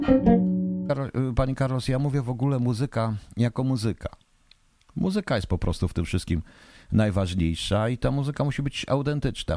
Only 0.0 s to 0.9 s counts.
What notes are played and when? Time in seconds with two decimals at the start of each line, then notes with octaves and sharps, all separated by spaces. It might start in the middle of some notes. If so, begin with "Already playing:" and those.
Already playing: D4
0.08 C4
0.18 F#3
0.26 A#3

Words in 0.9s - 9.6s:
pani Carlos, ja mówię w ogóle muzyka jako muzyka. Muzyka jest po prostu w tym wszystkim najważniejsza i ta muzyka musi być autentyczna.